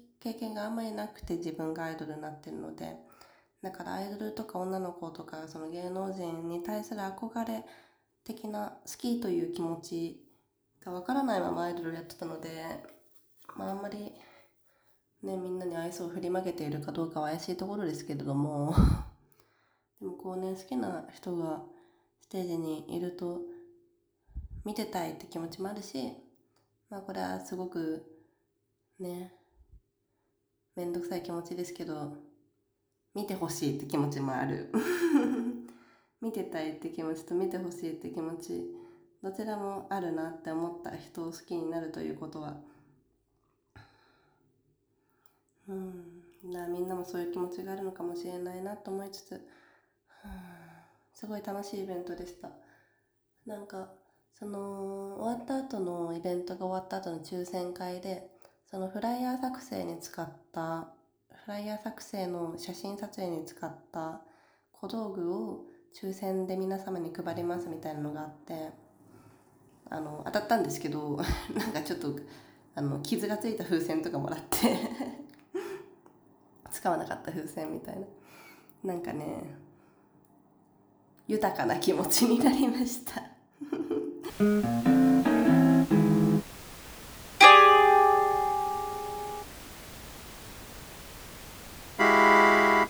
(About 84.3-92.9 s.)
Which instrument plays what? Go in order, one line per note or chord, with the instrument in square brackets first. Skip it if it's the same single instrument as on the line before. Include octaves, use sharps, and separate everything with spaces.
[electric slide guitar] G#3
A#2
D3 F3 C4
A3 A#3 C#4 D#4
E3 C4 C#4 E4
D#3 E3 G#3
[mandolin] G4 G#4 D5
[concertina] G#3 E4 F#4 G4 F5 B5